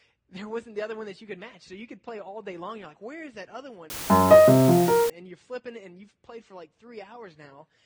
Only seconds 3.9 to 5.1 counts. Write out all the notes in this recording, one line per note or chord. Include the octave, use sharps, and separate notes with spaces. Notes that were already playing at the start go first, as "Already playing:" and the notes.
F#2
D#5
C3
F3
A#4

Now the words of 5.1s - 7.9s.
And you're flipping and you've played for like three hours now,